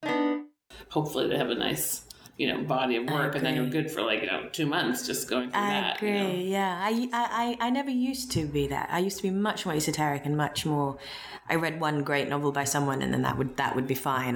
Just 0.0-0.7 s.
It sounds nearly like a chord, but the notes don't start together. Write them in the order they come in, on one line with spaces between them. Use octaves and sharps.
D#4 D4 B3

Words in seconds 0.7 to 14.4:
hopefully they have a nice, you know, body of work, and then you're good for like you know two months just going through I that. agree. You know? Yeah, I, I, I never used to be that. I used to be much more esoteric and much more. I read one great novel by someone, and then that would that would be fine.